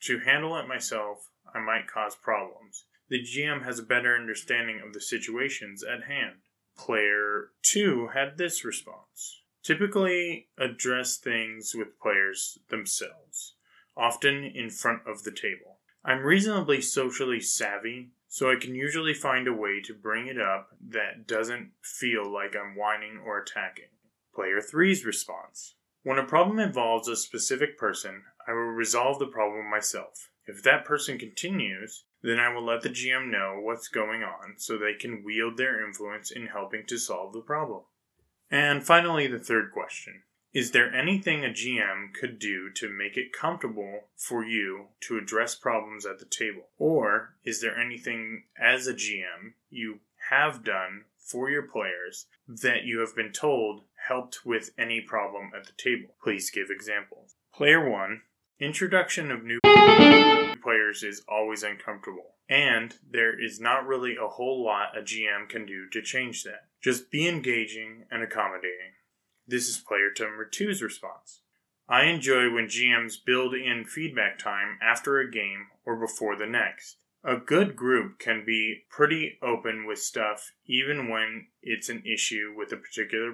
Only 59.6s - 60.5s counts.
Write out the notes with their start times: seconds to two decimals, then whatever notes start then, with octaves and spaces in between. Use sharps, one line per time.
59.65 G#4
59.76 G#4
59.88 A4
60.00 D4
60.12 A4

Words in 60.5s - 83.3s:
players is always uncomfortable, and there is not really a whole lot a GM can do to change that. Just be engaging and accommodating. This is player number two's response. I enjoy when GMs build in feedback time after a game or before the next. A good group can be pretty open with stuff even when it's an issue with a particular